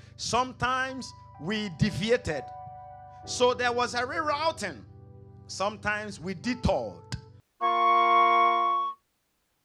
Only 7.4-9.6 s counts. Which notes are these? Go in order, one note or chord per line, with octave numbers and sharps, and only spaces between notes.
A#3 F4 C#6